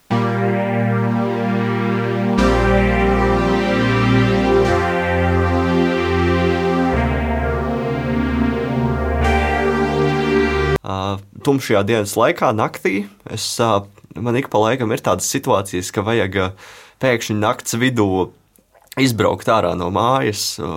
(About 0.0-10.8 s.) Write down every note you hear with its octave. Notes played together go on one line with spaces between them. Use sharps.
A#2 G3 A#3
A#1 A#2 G3 C4 G4
F2 F3 C4 G4
D2 C3 A#3
D2 D3 A#3 G4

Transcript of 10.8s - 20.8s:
tumšajā dienas laikā, naktī. Es, uh, man ik pa laikam ir tādas situācijas, ka vajag pēkšņi nakts vidū izbraukt ārā no mājas,